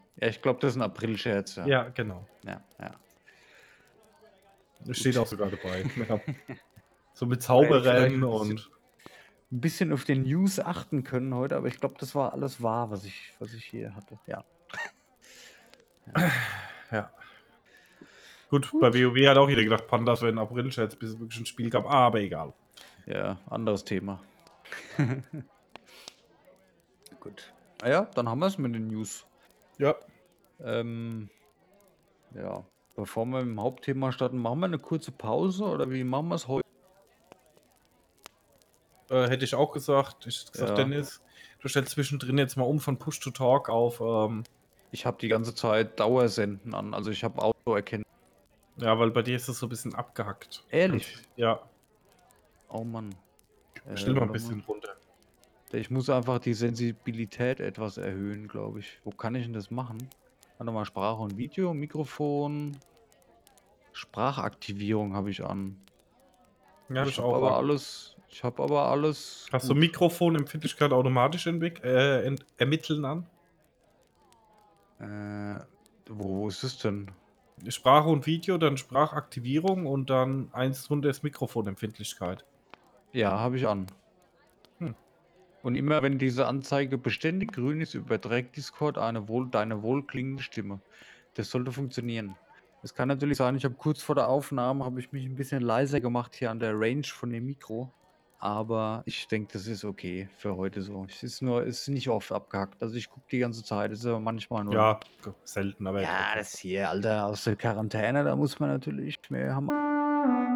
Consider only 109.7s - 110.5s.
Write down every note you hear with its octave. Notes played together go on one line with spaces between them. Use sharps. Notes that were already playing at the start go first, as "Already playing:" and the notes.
Already playing: D4
B3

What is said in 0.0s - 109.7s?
Ja, ich glaube, das ist ein April-Scherz. Ja. Ja, genau. ja, ja. Das steht auch sogar dabei. Ja. So mit Zauberrennen Vielleicht- und. Ein bisschen auf den News achten können heute, aber ich glaube, das war alles wahr, was ich, was ich hier hatte. Ja. Ja. Gut, bei WoW hat auch jeder gedacht, Pandas wäre ein April-Scherz, bis es wirklich ein Spiel gab. Ah, aber egal. Ja, anderes Thema. Gut. Ah ja, dann haben wir es mit den News. Ja. Ähm, ja, bevor wir mit dem Hauptthema starten, machen wir eine kurze Pause oder wie machen wir es heute? Äh, hätte ich auch gesagt. Ich hätte gesagt, Ja. Dennis, du stellst zwischendrin jetzt mal um von Push to Talk auf, ähm, Ich habe die ganze Zeit Dauersenden an, also ich habe Autoerkennung. ja, weil bei dir ist das so ein bisschen abgehackt. Ehrlich? Ja, Oh Mann. stell mal ein bisschen runter. Ich muss einfach die Sensibilität etwas erhöhen, glaube ich. Wo kann ich denn das machen? Warte mal, Sprache und Video, Mikrofon. Sprachaktivierung habe ich an. Ja, das ich habe auch. aber an. alles. Ich habe aber alles. Hast du. Mikrofonempfindlichkeit automatisch äh, ent ermitteln an? Äh, wo, wo ist es denn? Sprache und Video, dann Sprachaktivierung und dann eins drunter ist Mikrofonempfindlichkeit. Ja, habe ich an. Hm. Und immer wenn diese Anzeige beständig grün ist, überträgt Discord eine wohl, deine wohlklingende Stimme. Das sollte funktionieren. Es kann natürlich sein, ich habe kurz vor der Aufnahme habe ich mich ein bisschen leiser gemacht hier an der Range von dem Mikro. Aber ich denke, das ist okay für heute so. Es ist nur, es ist nicht oft abgehackt. Also ich gucke die ganze Zeit. Es ist aber manchmal nur. Ja, selten, aber Ja, das hier, Alter, aus der Quarantäne, da muss man natürlich, wir haben